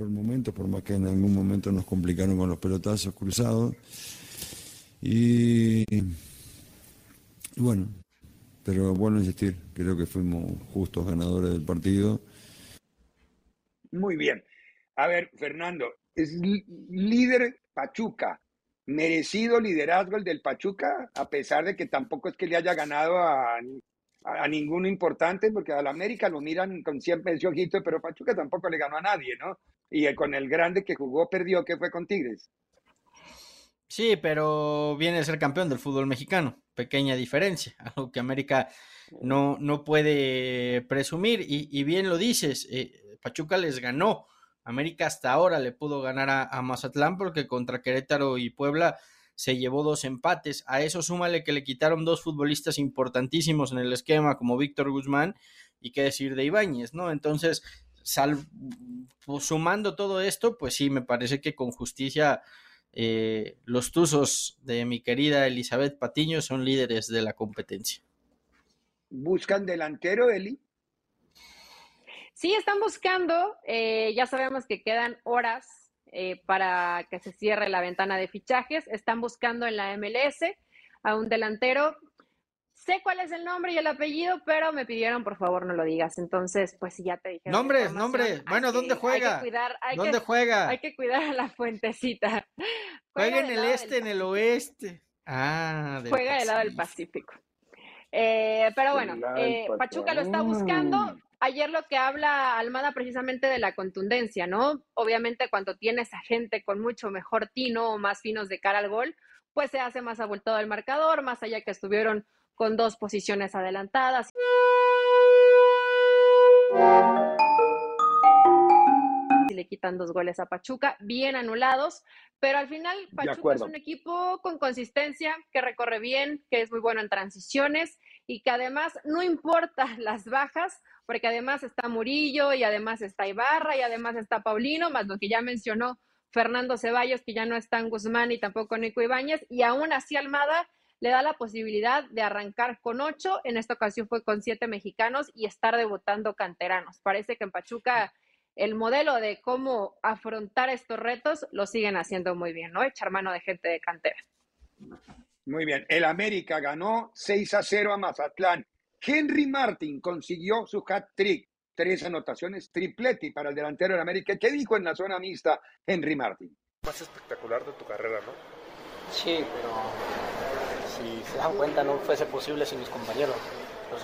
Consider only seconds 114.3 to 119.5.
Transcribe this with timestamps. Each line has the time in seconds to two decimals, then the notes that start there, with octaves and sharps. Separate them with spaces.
114.38 B4
116.71 F#3 A#3 G4
117.16 D#5
117.39 A5
117.58 A#4
117.99 D#6
118.23 G5
118.45 F4
118.70 G#5
118.87 C#4
119.30 C#4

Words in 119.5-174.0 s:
y le quitan dos goles a Pachuca, bien anulados, pero al final Pachuca es un equipo con consistencia, que recorre bien, que es muy bueno en transiciones y que además no importa las bajas, porque además está Murillo y además está Ibarra y además está Paulino, más lo que ya mencionó Fernando Ceballos, que ya no está en Guzmán y tampoco Nico Ibáñez, y aún así Almada le da la posibilidad de arrancar con ocho, en esta ocasión fue con siete mexicanos y estar debutando canteranos. Parece que en Pachuca el modelo de cómo afrontar estos retos lo siguen haciendo muy bien, ¿no? Echar mano de gente de cantera. Muy bien, el América ganó 6 a 0 a Mazatlán. Henry Martin consiguió su hat-trick, tres anotaciones tripleti para el delantero del América. ¿Qué dijo en la zona mixta Henry Martin? Más espectacular de tu carrera, ¿no? Sí, pero si se dan cuenta no fuese posible sin mis compañeros. Los